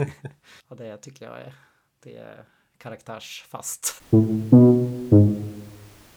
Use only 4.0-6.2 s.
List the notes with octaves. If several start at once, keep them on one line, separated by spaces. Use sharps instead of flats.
A2
B2
G#2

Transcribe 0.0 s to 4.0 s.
och det tycker jag är, det är karaktärsfast.